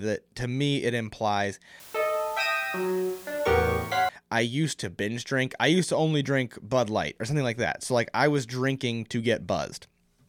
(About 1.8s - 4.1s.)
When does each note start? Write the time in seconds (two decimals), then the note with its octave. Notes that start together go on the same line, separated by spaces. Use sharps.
1.94 A4 D#5
2.36 E5 G5 D#6 E6 A#6 D#7
2.74 F#3
3.27 D4
3.45 E2 A2 B3 G4 A#4 C#6
3.92 C#5 F5 F#5 C6 B6